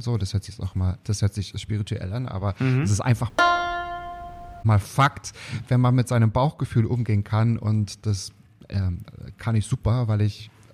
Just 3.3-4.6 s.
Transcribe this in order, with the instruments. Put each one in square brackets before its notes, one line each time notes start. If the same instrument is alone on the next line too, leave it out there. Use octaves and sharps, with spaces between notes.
[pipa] F4